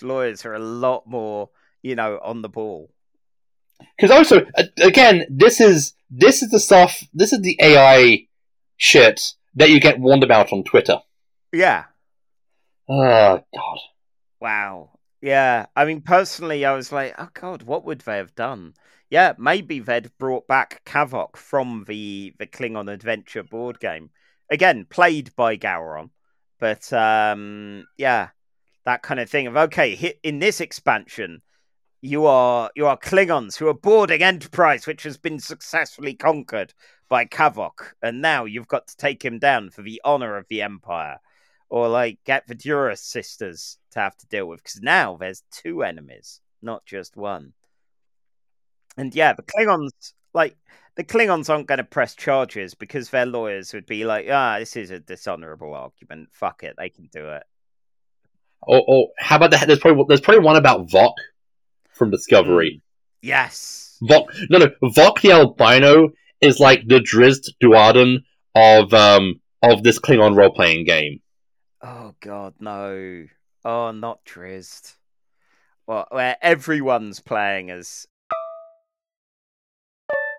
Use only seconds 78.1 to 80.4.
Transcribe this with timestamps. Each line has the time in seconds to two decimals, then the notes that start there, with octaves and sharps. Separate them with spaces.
78.31 E5 D6 D#6
80.10 C#5 D5 A5